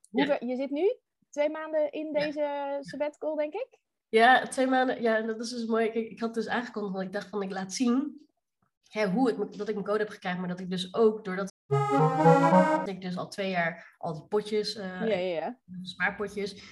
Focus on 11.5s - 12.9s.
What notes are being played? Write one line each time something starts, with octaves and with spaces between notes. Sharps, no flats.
C#3 G#4
C#4
D#3 C4
D#4
E3 C#4
E4
F#3 D#4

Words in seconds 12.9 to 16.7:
ik dus al twee jaar al die potjes, uh, ja, ja, ja. spaarpotjes,